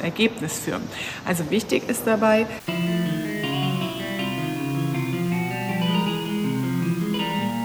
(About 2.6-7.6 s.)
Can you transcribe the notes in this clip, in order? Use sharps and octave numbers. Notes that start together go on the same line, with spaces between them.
F3 E4
A3
D#3
G#3
C#3 F4
F#4
F#3 F4
B2 E4
G3
C3 F4
D#3
C#3
E3
C3 F4
F3
B2 F#4
G3
F3 G4
B4
G#3
A#4
E3 G#4
G#3
C3
F3
E3
G#3
B4
G3 A#4
A#2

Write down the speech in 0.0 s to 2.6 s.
Ergebnis führen. Also wichtig ist dabei,